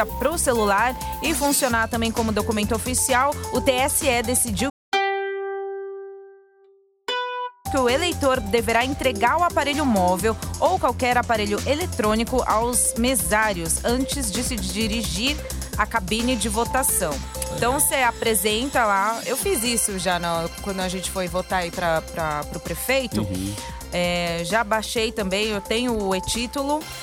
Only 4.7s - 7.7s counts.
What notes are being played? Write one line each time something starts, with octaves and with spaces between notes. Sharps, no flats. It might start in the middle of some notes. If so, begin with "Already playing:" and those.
G4
B4